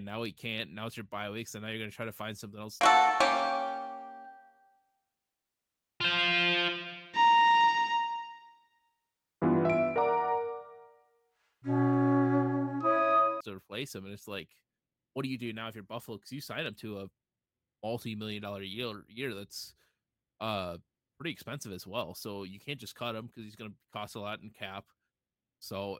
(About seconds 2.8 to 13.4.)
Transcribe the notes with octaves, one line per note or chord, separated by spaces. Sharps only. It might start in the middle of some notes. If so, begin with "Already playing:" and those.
A#3 F#4 A4
A#3 C#4 G4
F4 C5
A#5
G2 E3 B3 F4
E5 D7
A#4 D5 F#5 A#5 D6
B2 C#4
E4 C#5 D#6